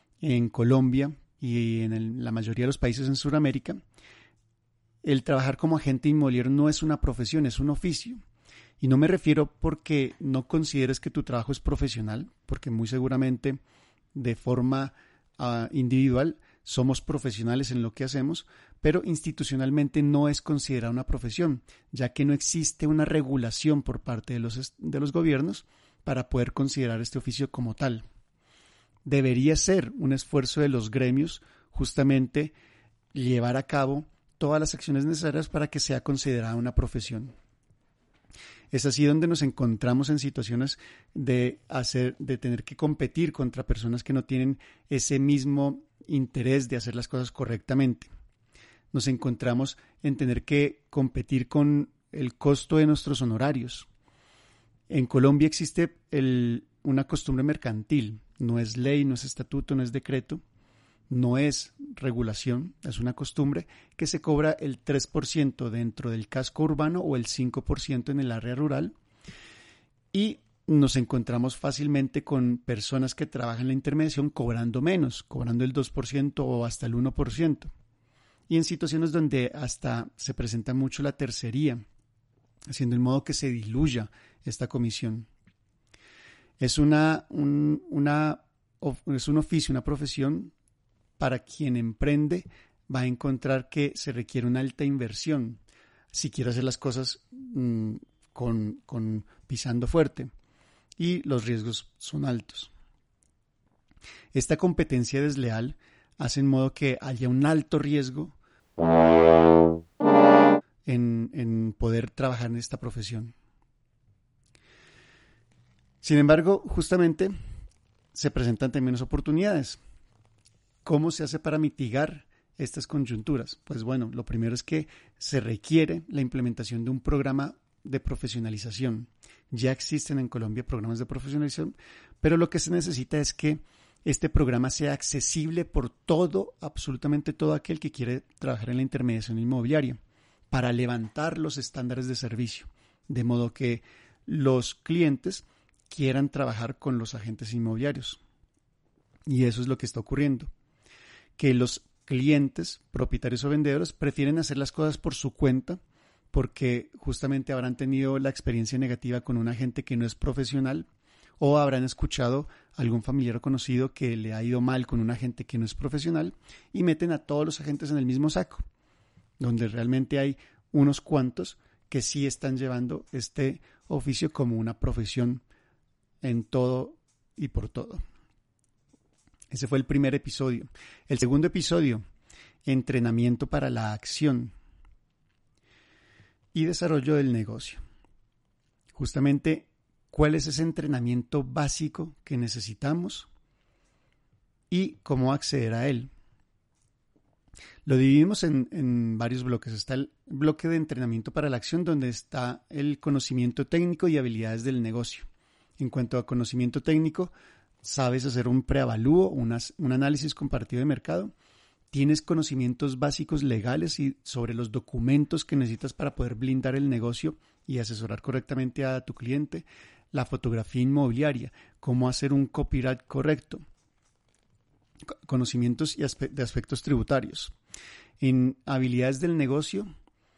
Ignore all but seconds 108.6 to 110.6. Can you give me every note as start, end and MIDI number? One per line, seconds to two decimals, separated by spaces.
108.80 109.73 40
110.01 110.58 49
110.01 110.58 55
110.01 110.58 56
110.01 110.58 58
110.01 110.58 62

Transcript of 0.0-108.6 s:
en Colombia y en la mayoría de los países en Sudamérica, el trabajar como agente inmobiliario no es una profesión, es un oficio. Y no me refiero porque no consideres que tu trabajo es profesional, porque muy seguramente de forma ah, individual somos profesionales en lo que hacemos, pero institucionalmente no es considerada una profesión, ya que no existe una regulación por parte de los, de los gobiernos para poder considerar este oficio como tal. Debería ser un esfuerzo de los gremios justamente llevar a cabo todas las acciones necesarias para que sea considerada una profesión. Es así donde nos encontramos en situaciones de hacer, de tener que competir contra personas que no tienen ese mismo interés de hacer las cosas correctamente. Nos encontramos en tener que competir con el costo de nuestros honorarios. En Colombia existe una costumbre mercantil, no es ley, no es estatuto, no es decreto, no es regulación, es una costumbre que se cobra el 3% dentro del casco urbano o el 5% en el área rural y nos encontramos fácilmente con personas que trabajan en la intermediación cobrando menos, cobrando el 2% o hasta el 1%. Y en situaciones donde hasta se presenta mucho la tercería, haciendo en modo que se diluya esta comisión. Es, una, una, es un oficio, una profesión para quien emprende va a encontrar que se requiere una alta inversión si quiere hacer las cosas mm, con pisando fuerte y los riesgos son altos. Esta competencia desleal hace en modo que haya un alto riesgo